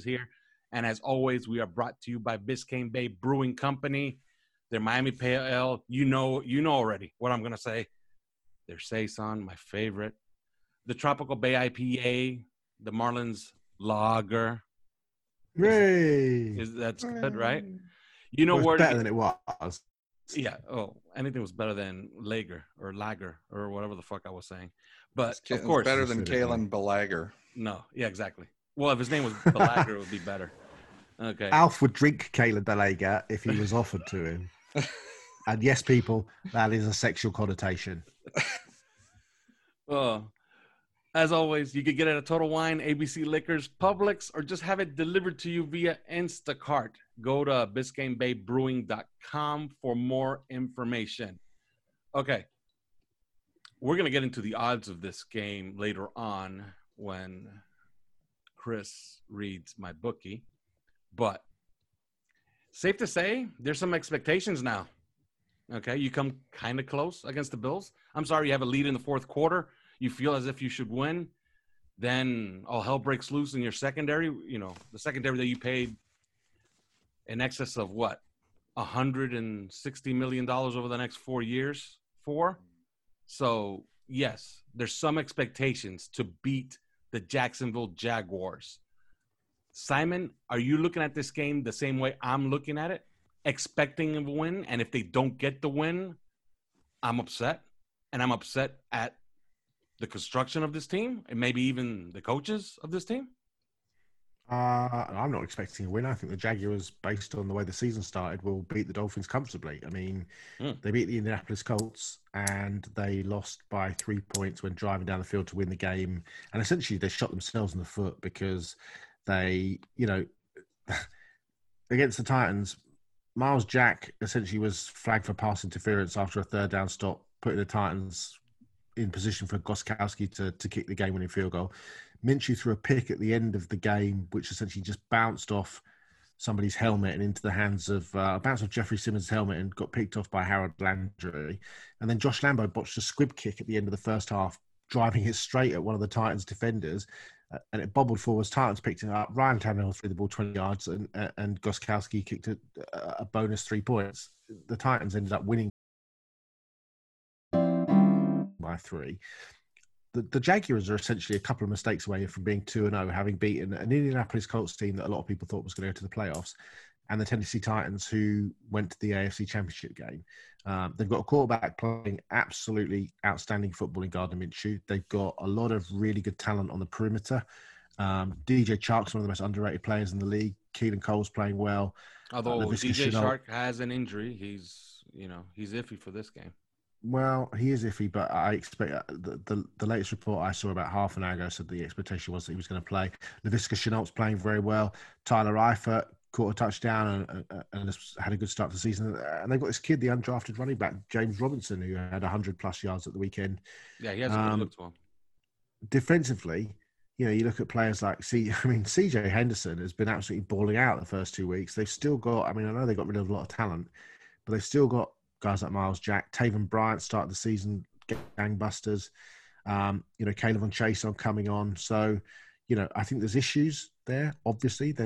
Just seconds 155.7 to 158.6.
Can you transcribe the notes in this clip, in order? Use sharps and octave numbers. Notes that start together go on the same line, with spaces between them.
F3 C4 E4 D5
D#3 G3 C4 C#4 E4 F4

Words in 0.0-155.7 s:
here. And as always, we are brought to you by Biscayne Bay Brewing Company. Their Miami Pale Ale, you know, you know already what I'm gonna say. Their Saison, my favorite. The Tropical Bay IPA, the Marlins lager. Ray. Is that's good, right? You know Well, where better than it was. Yeah. Oh, anything was better than lager or lager or whatever the fuck I was saying. But It's of course, better than Specifically. Kalen Belager. no. Yeah, exactly. Well, if his name was Belager, it would be better. Okay. Alf would drink Caleb Belager if he was offered to him. and yes, people, that is a sexual connotation. Oh, as always, you can get it at Total Wine, ABC Liquors, Publix, or just have it delivered to you via Instacart. Go to BiscayneBayBrewing.com for more information. Okay. We're going to get into the odds of this game later on when Chris reads my bookie. But safe to say, there's some expectations now. Okay. You come kind of close against the Bills. I'm sorry, you have a lead in the fourth quarter you feel as if you should win, then all hell breaks loose in your secondary. You know, the secondary that you paid in excess of what, $160 million over the next four years for. So, yes, there's some expectations to beat the Jacksonville Jaguars. Simon, are you looking at this game the same way I'm looking at it? Expecting a win, and if they don't get the win, I'm upset. And I'm upset at the construction of this team and maybe even the coaches of this team? Uh, I'm not expecting a win. I think the Jaguars, based on the way the season started, will beat the Dolphins comfortably. I mean, Hmm. they beat the Indianapolis Colts and they lost by three points when driving down the field to win the game. And essentially, they shot themselves in the foot because they, you know, against the Titans, Myles Jack essentially was flagged for pass interference after a third down stop, putting the Titans in position for Gostkowski to, to kick the game winning field goal. Minshew threw a pick at the end of the game, which essentially just bounced off somebody's helmet and into the hands of uh, bounced off Jeffrey Simmons' helmet and got picked off by Harold Landry. And then Josh Lambo botched a squib kick at the end of the first half, driving it straight at one of the Titans defenders. Uh, and it bobbled forwards. Titans picked it up. Ryan Tannehill threw the ball 20 yards, and uh, and Gostkowski kicked a, a bonus three points. The Titans ended up winning